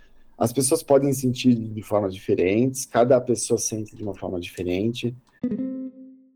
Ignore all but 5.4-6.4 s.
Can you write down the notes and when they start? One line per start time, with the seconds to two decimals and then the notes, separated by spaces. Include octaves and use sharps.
5.43 B3
5.51 G#3
5.58 C4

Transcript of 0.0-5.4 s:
as pessoas podem sentir de formas diferentes, cada pessoa sente de uma forma diferente.